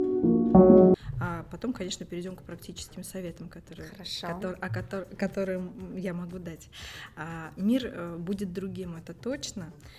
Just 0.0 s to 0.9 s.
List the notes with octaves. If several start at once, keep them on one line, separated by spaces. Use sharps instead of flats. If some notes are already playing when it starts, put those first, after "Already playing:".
Already playing: D4 F#4
F3 A#3
F#3
G#3